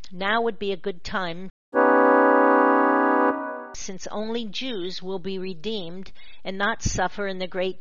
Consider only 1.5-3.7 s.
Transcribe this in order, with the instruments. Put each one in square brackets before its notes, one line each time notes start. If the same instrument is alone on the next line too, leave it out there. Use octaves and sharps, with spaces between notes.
[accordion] B3 C#4 D#4 G4 B4 C#5